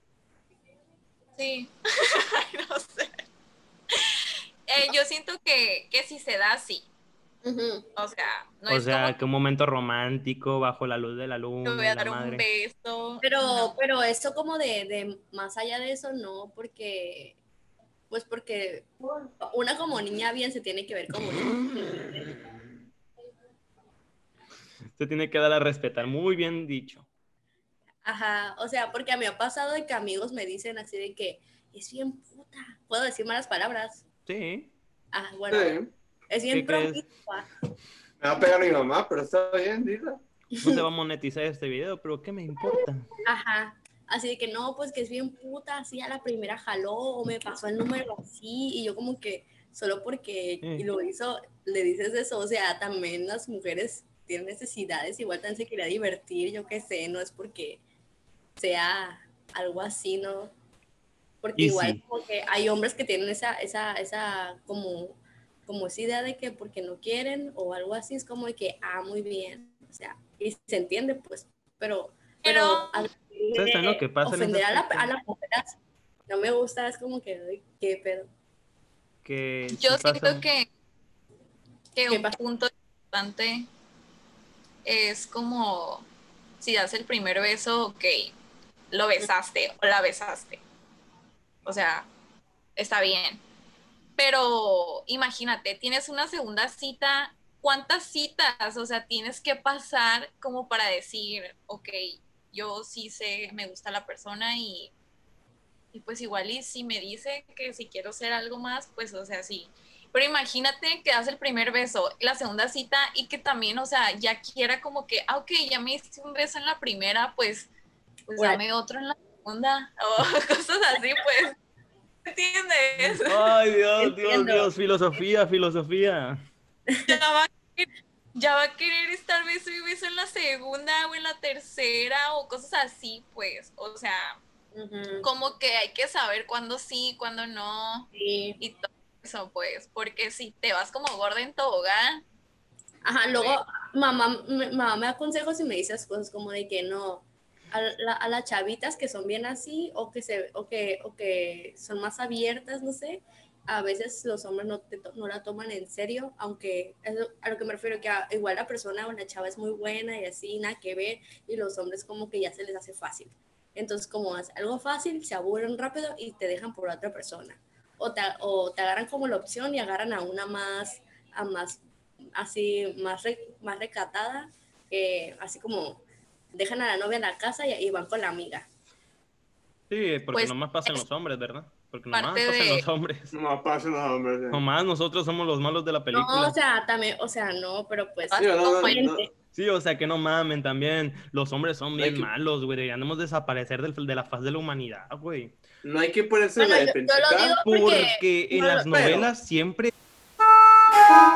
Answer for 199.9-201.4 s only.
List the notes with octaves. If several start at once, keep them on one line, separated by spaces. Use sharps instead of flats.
A4 A5
G#5
D#4 E4